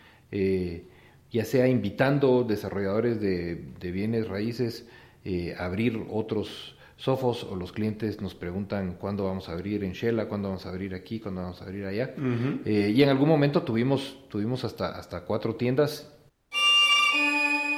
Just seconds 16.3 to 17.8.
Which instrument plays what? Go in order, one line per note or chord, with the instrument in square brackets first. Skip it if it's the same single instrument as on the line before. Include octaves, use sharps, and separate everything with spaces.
[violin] D6 F7
D4 D#7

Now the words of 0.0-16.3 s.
eh, ya sea invitando desarrolladores de, bienes raíces, eh, a abrir otros sofos o los clientes nos preguntan cuándo vamos a abrir en Shella, cuándo vamos a abrir aquí, cuándo vamos a abrir allá. Eh, y en algún momento tuvimos, tuvimos hasta, hasta cuatro tiendas